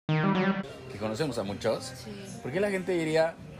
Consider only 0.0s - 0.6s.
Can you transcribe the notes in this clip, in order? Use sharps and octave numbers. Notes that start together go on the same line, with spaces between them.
D#3
G3
F#3
G3